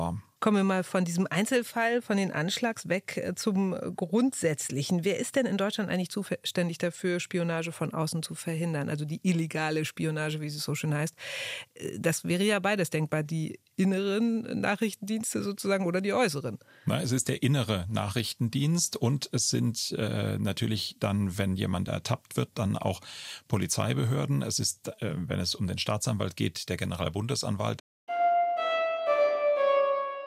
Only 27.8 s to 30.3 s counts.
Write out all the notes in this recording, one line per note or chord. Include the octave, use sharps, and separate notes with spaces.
F5
E5
D5
C#5